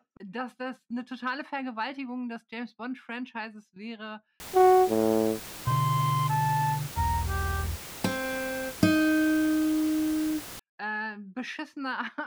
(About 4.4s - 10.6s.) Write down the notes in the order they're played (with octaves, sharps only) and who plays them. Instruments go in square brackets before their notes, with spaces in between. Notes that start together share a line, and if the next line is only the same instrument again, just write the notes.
[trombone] F#4
A2
[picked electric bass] B2 D3 [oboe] C6
[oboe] A5
[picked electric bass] E1 B1 [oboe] A#5
[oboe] G4
[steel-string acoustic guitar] C4
D#4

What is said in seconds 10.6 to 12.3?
äh, beschissener